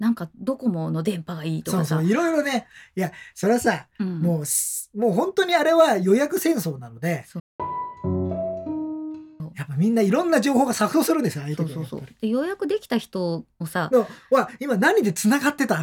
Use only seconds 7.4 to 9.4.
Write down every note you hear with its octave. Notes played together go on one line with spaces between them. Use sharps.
B5
F#2
E5
D#4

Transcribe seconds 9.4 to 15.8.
やっぱみんないろんな情報が錯綜するんですよああいうそう。時はそうそう。で、予約できた人をさ、のわ今何で繋がってた？